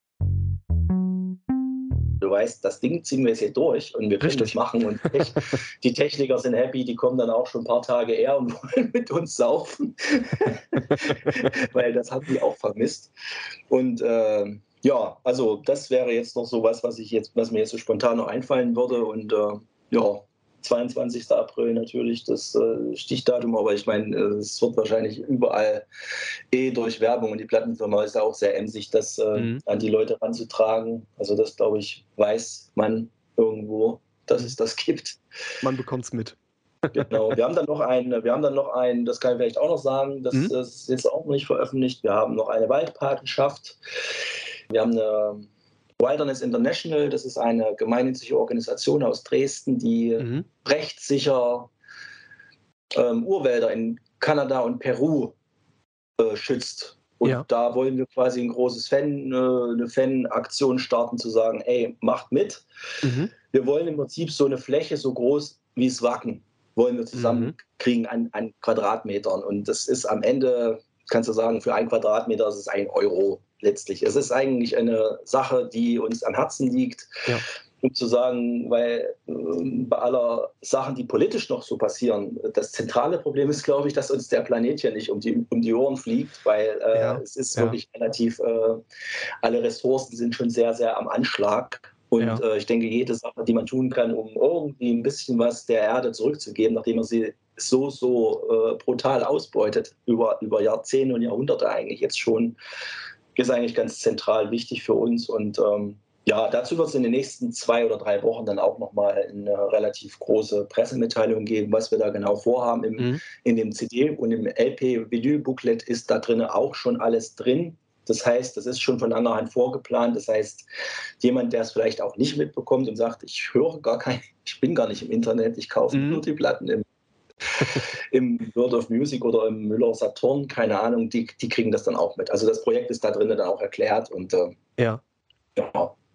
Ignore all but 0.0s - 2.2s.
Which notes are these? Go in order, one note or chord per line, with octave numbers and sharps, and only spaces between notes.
F#1
E2
F#3
C4
D#1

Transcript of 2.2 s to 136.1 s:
du weißt, das Ding ziehen wir jetzt hier durch und wir können Richtig. das machen. Und die Techniker sind happy, die kommen dann auch schon ein paar Tage eher und wollen mit uns saufen, weil das haben die auch vermisst. Und äh, ja, also das wäre jetzt noch so was, was ich jetzt, was mir jetzt so spontan noch einfallen würde. Und äh, ja, 22. April natürlich das äh, Stichdatum, aber ich meine, äh, es wird wahrscheinlich überall eh durch Werbung und die Plattenfirma ist ja auch sehr emsig, das äh, mhm. an die Leute ranzutragen. Also das, glaube ich, weiß man irgendwo, dass es das gibt. Man bekommt es mit. genau. Wir haben dann noch einen, wir haben dann noch einen, das kann ich vielleicht auch noch sagen, das, mhm. das ist jetzt auch noch nicht veröffentlicht. Wir haben noch eine Waldpatenschaft. Wir haben eine Wilderness International, das ist eine gemeinnützige Organisation aus Dresden, die mhm. rechtssicher ähm, Urwälder in Kanada und Peru äh, schützt. Und ja. da wollen wir quasi ein großes Fan, äh, eine Fan-Aktion starten, zu sagen, ey, macht mit. Mhm. Wir wollen im Prinzip so eine Fläche so groß wie es Wacken, wollen wir zusammenkriegen mhm. an, an Quadratmetern. Und das ist am Ende, kannst du sagen, für ein Quadratmeter ist es ein Euro letztlich. Es ist eigentlich eine Sache, die uns am Herzen liegt. Ja. Um zu sagen, weil äh, bei aller Sachen, die politisch noch so passieren, das zentrale Problem ist, glaube ich, dass uns der Planet hier nicht um die, um die Ohren fliegt, weil äh, ja. es ist ja. wirklich relativ, äh, alle Ressourcen sind schon sehr, sehr am Anschlag. Und ja. äh, ich denke, jede Sache, die man tun kann, um irgendwie ein bisschen was der Erde zurückzugeben, nachdem man sie so, so äh, brutal ausbeutet, über, über Jahrzehnte und Jahrhunderte eigentlich jetzt schon, ist eigentlich ganz zentral wichtig für uns. Und ähm, ja, dazu wird es in den nächsten zwei oder drei Wochen dann auch nochmal eine relativ große Pressemitteilung geben, was wir da genau vorhaben. Im, mhm. In dem CD und im LP-Vinyl-Booklet ist da drin auch schon alles drin. Das heißt, das ist schon von langer Hand vorgeplant. Das heißt, jemand, der es vielleicht auch nicht mitbekommt und sagt, ich höre gar kein, ich bin gar nicht im Internet, ich kaufe mhm. nur die Platten im im World of Music oder im Müller Saturn, keine Ahnung, die, die kriegen das dann auch mit. Also das Projekt ist da drinnen dann auch erklärt und äh, ja. ja,